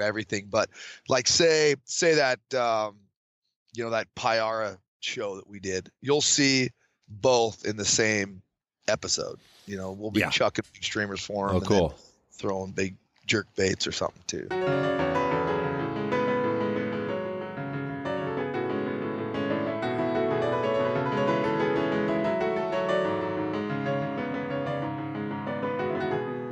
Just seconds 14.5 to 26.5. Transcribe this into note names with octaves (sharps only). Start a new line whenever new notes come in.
F#3 F#4
C#5
C#3
D5
C#3 D5
E2 C#5
E2 B4
E2 A4
F#3 G#4
C#3
A2
G#3
B3 B4
B3
A2
G#3
B3
G#3
F#3 C#5
F#3
F#3
C#3
C#3
C#3
F#3 D5
C#3 C#5
A4
B3 G#4
A2 F#4
G#3 C#4
B3
A2
A2
G#3 C#4
A2 D4
A3 E4
B2 F#4
B2 E4
A3 F#4
B2 G#4
D5
B2
B4
A3 C#5
C#5
B2 B4
C#3 A4
B4
G#3
C#5
E3 B4
E3 A4
B3 G#4
E3 C#4
G#3
G#3 E4
F#3 E4
A3 F#4
A3 A4
F#3 C#5
F#3 D5
G#2
F#3
G#2
G#3
C#3
C#3 C#5
C#3
B3
B3
C#3 C#5
C#3 D5
G#2
G#2
G#3
G#2
B3 D5
B3 B4
G#3 F#4
E4
B3
F#4
B2 G#4
B2